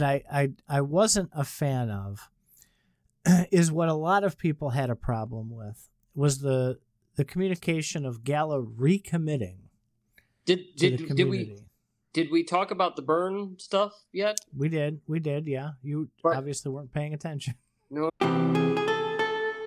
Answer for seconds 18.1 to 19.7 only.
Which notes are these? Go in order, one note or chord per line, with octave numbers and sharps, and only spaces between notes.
E2 C3 E3 G4
G#4
G#4
A4
A4